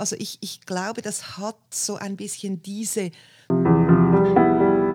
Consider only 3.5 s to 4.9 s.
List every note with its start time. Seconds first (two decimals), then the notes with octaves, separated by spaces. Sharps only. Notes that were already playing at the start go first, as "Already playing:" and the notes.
Already playing: C3 F3
3.65 E2
3.89 C3 F3
4.13 G3
4.36 B3 E4
4.60 G3